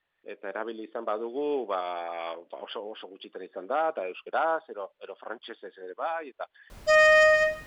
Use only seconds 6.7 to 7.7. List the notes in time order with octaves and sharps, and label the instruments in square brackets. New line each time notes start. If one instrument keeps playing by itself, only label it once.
[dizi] D#5